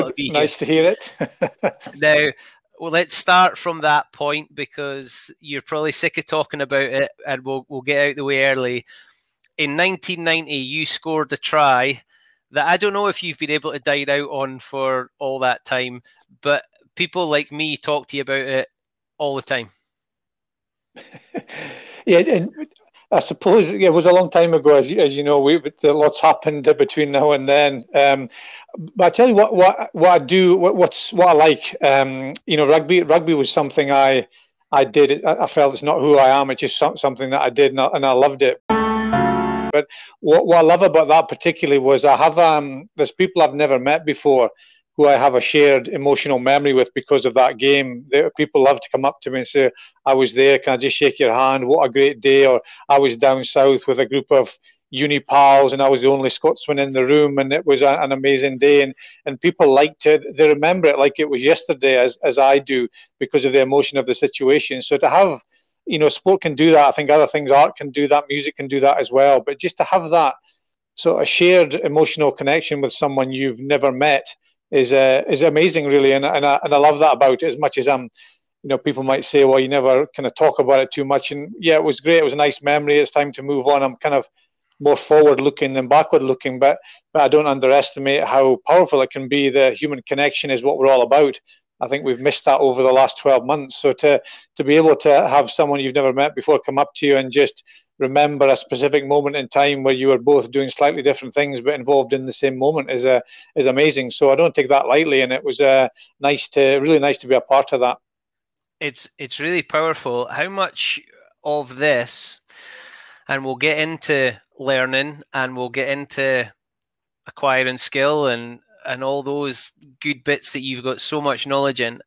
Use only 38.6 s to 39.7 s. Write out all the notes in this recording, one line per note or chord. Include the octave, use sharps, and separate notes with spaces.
C#2 A3 A4
C#3 F#3 F4